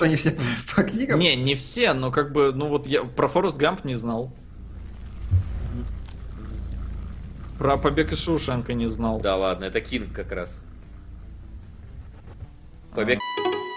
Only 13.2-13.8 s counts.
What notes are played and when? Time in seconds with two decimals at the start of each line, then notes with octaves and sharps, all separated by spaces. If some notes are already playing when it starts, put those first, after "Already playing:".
Already playing: B5
13.38 G#4
13.45 F#4
13.53 G#4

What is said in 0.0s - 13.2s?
они все по книгам? Не, не все, но как бы, ну вот я про Форест Гамп не знал. Про Побег из Шушенко не знал. Да ладно, это Кинг как раз. Побег